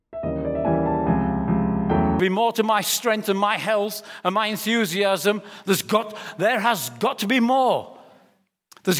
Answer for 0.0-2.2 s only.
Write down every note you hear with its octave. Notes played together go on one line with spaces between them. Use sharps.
E5
D#2 C#3 E3 G3 A#3 D#5
D5
E5
D#2 C#3 E3 G3 A#3 G#5
A5
C#2 C3 F3 G#5
C#2 C3 F3
E2 C#3 F#3 A3 G5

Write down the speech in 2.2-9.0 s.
be more to my strength and my health and my enthusiasm. There's got, there has got to be more. There's